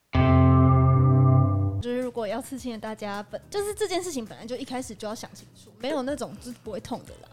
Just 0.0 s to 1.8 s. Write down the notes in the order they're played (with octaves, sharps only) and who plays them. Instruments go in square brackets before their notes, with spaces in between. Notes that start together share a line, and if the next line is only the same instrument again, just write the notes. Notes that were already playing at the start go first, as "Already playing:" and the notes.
[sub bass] F2 [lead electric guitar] C3
[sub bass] G2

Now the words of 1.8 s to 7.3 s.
就是如果要刺青的大家本，就是这件事情本来就一开始就要想清楚，没有那种是不会痛的啦。